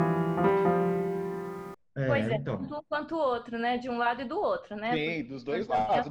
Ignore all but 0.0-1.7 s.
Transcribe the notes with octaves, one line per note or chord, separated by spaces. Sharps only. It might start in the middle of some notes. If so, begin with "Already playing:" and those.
Already playing: E3 F3 G3
F3
G3
F3